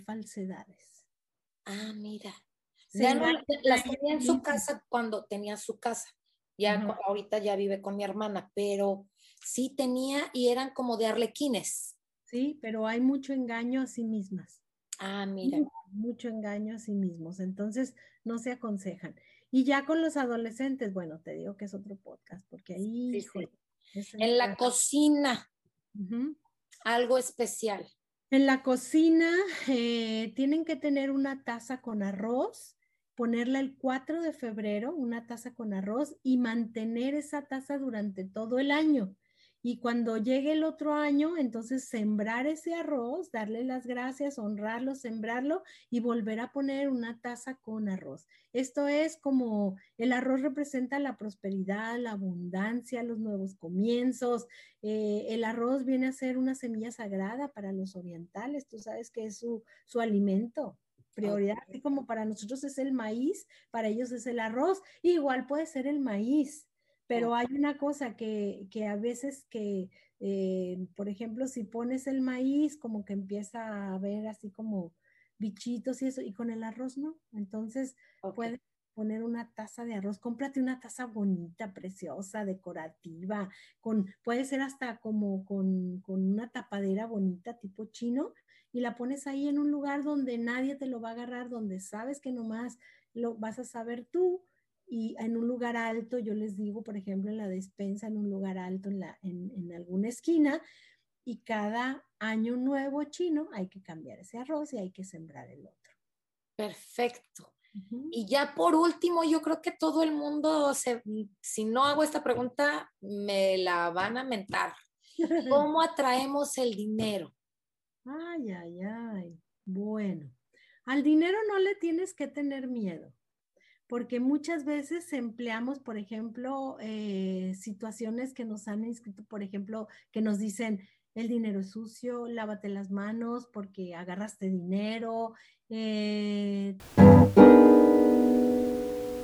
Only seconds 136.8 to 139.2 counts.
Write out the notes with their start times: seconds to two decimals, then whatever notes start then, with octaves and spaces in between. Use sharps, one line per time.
136.98 E2 G2 C#3
137.37 B3 D4 D#4 G#4 A#4 B4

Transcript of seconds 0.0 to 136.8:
falsedades. Ah, mira. Ya no las tenía en su casa cuando tenía su casa, Ya ahorita ya vive con mi hermana, pero sí tenía y eran como de arlequines. Sí, pero hay mucho engaño a sí mismas. Ah, mira. Mucho, engaño a sí mismos, entonces no se aconsejan. Y ya con los adolescentes, bueno, te digo que es otro podcast, porque ahí... en la cocina, algo especial. En la cocina eh, tienen que tener una taza con arroz, ponerla el 4 de febrero, una taza con arroz y mantener esa taza durante todo el año. Y cuando llegue el otro año, entonces sembrar ese arroz, darle las gracias, honrarlo, sembrarlo y volver a poner una taza con arroz. Esto es como el arroz representa la prosperidad, la abundancia, los nuevos comienzos. Eh, el arroz viene a ser una semilla sagrada para los orientales, tú sabes que es su, su alimento prioridad, así como para nosotros es el maíz, para ellos es el arroz, igual puede ser el maíz. Pero hay una cosa que, a veces que, eh, por ejemplo, si pones el maíz, como que empieza a ver así como bichitos y eso, y con el arroz no. Entonces, puedes poner una taza de arroz, cómprate una taza bonita, preciosa, decorativa, con, puede ser hasta como con, con una tapadera bonita tipo chino, y la pones ahí en un lugar donde nadie te lo va a agarrar, donde sabes que nomás lo vas a saber tú y en un lugar alto, yo les digo, por ejemplo, en la despensa, en un lugar alto, en, la, en, alguna esquina, y cada año nuevo chino hay que cambiar ese arroz y hay que sembrar el otro. Perfecto. Y ya por último, yo creo que todo el mundo, se, si no hago esta pregunta, me la van a mentar. ¿Cómo atraemos el dinero? Ay, ay, ay. Bueno, al dinero no le tienes que tener miedo porque muchas veces empleamos, por ejemplo, eh, situaciones que nos han inscrito, por ejemplo, que nos dicen, el dinero es sucio, lávate las manos porque agarraste dinero, eh,